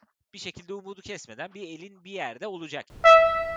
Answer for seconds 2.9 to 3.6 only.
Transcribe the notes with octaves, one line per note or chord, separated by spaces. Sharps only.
E5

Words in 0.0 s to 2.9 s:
bir şekilde umudu kesmeden bir elin bir yerde olacak.